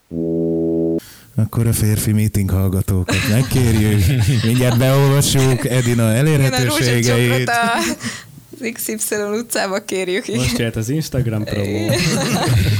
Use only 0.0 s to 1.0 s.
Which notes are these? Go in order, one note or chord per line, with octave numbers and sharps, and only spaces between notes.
E2